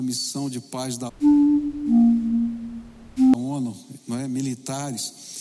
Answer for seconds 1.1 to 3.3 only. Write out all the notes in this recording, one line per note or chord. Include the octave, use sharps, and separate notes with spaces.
D4
A#3
C4